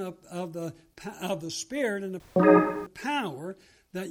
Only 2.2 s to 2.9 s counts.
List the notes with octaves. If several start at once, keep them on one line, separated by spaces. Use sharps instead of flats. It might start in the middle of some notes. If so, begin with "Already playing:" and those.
F#3 D#4 G#4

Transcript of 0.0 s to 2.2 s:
of, of, the, of the Spirit and the